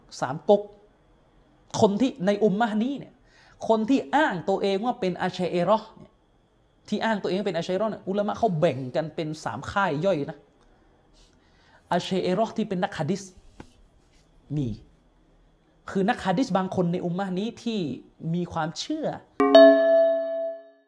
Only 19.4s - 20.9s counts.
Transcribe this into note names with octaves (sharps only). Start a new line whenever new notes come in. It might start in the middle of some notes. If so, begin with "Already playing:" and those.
Already playing: C#4 G#4
E5